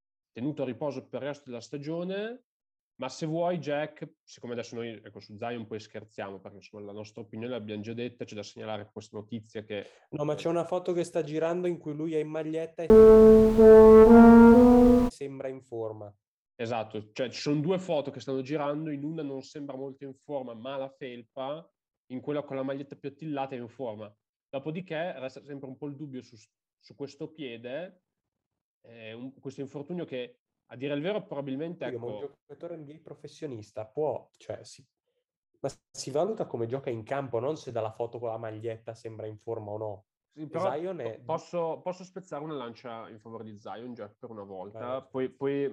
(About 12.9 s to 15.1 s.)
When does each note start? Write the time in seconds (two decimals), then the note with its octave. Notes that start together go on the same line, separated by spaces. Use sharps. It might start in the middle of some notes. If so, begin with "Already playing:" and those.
Already playing: A3
13.58 A3
14.07 A#3
14.55 B3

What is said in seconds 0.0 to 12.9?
tenuto a riposo per il resto della stagione, ma se vuoi, Jack, siccome adesso noi ecco, su Zion poi scherziamo, perché insomma la nostra opinione l'abbiamo già detta, c'è da segnalare questa notizia che... No, ma c'è una foto che sta girando in cui lui è in maglietta e